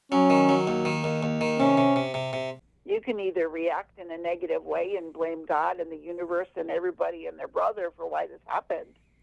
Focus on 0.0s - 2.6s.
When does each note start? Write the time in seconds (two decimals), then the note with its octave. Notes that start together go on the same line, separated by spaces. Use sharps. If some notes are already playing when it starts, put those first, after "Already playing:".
0.12 F#3 C#4
0.30 D#3
0.49 F#3
0.67 D#2
0.85 D#3
1.04 D#2
1.23 D#2
1.41 D#3
1.59 C3 C#4
1.77 C3
1.96 C3
2.14 C3
2.33 C3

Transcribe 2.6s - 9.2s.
You can either react in a negative way and blame God and the universe and everybody and their brother for why this happened,